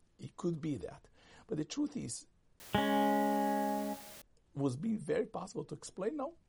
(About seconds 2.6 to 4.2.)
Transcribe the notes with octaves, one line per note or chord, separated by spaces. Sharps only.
G#3 C#4